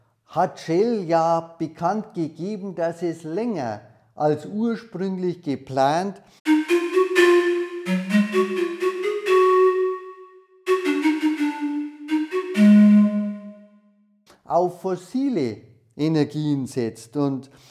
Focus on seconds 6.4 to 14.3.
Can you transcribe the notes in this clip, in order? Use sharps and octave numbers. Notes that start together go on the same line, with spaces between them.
D#4
F4
F#4
F4
F#3
G#3
F#4
F4
F#4
G#4
F#4
F#4
D4
D#4
D#4
D4
D#4
F#4
G#3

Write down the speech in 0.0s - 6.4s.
hat Shell ja bekannt gegeben, dass es länger als ursprünglich geplant